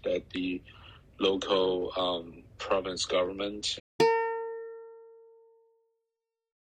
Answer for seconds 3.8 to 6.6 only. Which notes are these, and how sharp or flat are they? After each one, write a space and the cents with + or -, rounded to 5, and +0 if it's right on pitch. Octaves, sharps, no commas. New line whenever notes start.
A#4 -40